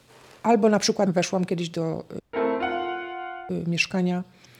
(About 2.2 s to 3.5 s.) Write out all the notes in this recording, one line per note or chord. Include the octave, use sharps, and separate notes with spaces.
A3 C4 E4 A4 A#4
F4 F#5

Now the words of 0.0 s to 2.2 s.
Albo na przykład weszłam kiedyś do